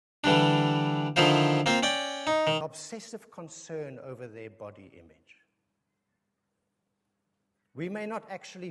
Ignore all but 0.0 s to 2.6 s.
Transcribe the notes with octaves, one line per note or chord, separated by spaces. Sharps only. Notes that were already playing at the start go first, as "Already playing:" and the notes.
D3 E3 G3 D4
D3 D#3 F3 E4 F4 C5
A#3 C4 F4 C5
C#4 D5 G5
D#4
D#3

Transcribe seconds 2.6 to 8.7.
obsessive concern over their body image. We may not actually